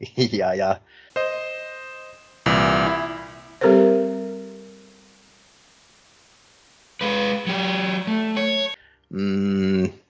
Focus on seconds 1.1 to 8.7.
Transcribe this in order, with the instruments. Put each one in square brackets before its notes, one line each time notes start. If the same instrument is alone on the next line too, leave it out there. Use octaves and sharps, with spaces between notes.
[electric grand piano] C5 D#5
C2 A#2 E3
E4
[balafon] G3 C4 G4 A4 A#4 C5
[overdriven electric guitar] G#3 B4
F#3 G4
A3
C#5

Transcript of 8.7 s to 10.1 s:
mm,